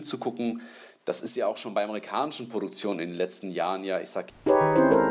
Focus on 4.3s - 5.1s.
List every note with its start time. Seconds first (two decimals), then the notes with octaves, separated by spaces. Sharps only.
4.46 D#4 G4 G#4 B4 C#5
4.61 D#3
4.76 C4 C#4 E4 C5
4.90 G#3 A4 A#4 C5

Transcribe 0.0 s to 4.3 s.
zu gucken. Das ist ja auch schon bei amerikanischen Produktionen in den letzten Jahren ja, ich sag